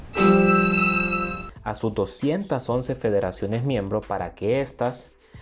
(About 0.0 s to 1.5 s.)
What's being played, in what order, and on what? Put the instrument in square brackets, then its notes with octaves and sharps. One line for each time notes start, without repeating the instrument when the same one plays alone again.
[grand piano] F3 G3 G4 [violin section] E6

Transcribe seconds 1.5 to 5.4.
a sus 211 federaciones miembros para que éstas